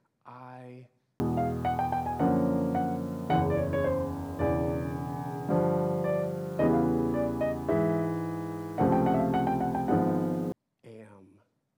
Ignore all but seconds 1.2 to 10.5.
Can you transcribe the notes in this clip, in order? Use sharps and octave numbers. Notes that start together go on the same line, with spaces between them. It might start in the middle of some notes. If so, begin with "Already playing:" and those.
Already playing: E2 B2 G#3
F5
F#5
G5
G5
G#5
F#2 D3 F3 A#3 C#4 F#5
F#5
F#1 E2 C#3 F#5
D5
C#5
C#5
C5
E1 E2 C#3 D5
G2 D3 F3
D5
E2 C#3 E3 G3 B3 D#5
F5
D5
D#5
G#2 E3 G#3 E5
C#2 C3 F3 A3 C4 F#5
G5
F#5
E5
F5
F#5
G5
F#5
G5
G#1 G#2 F3 G#3 B3 F#5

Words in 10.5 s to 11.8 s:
am